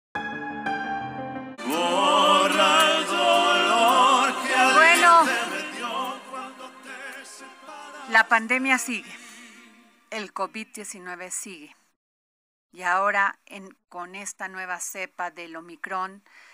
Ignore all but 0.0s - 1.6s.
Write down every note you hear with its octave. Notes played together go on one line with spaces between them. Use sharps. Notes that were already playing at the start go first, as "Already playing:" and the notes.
D2 G#5 G#6
D3
D2
D3 G5 G6
D#2
F1
C4
C4